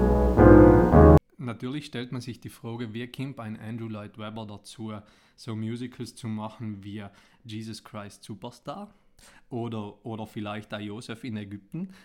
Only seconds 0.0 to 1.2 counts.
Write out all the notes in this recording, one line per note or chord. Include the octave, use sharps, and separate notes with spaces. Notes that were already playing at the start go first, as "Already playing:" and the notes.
Already playing: B1 B2 G#3
A#1 G#2 F3 B3
D#2 C#3 G#3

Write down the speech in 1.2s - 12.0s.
natürlich stellt man sich die Frage, wie kommt ein Andrew Lloyd Webber dazu, so Musicals zu machen wie Jesus Christ Superstar? Oder, oder vielleicht auch Josef in Ägypten.